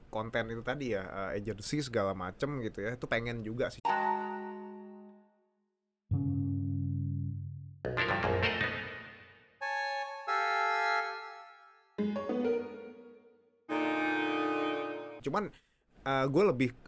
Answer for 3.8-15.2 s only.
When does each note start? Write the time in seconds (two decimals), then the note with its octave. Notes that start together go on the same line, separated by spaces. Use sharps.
3.85 G#3 F#4 G5 A5 A#5
6.11 G2 C#3 C#4
7.85 B1
7.97 F3 D4 E4 A4 A#4
8.09 G2 D3 F3
8.23 A#1 F#2 A#3
8.43 A3 A4 A#4 C5 D#5 F#5
8.61 B3 D#4
9.61 C#5 G#5 A5
10.28 G4 A4 F5 G#5 E6
11.98 G#3
12.16 C#5
12.29 B3
12.45 A#4
13.70 A#2 D3 D#4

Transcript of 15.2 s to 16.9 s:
Cuman eh, gue lebih